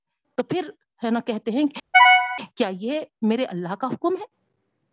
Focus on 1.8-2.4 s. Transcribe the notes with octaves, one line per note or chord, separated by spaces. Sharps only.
F#5
B5
F#5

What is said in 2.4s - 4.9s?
کیا یہ میرے اللہ کا حکم ہے؟